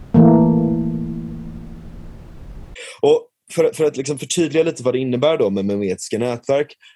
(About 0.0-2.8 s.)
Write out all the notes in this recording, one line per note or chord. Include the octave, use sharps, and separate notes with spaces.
E3 A3 A#3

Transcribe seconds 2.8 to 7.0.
Och för, för att liksom förtydliga lite vad det innebär då med memetiska nätverk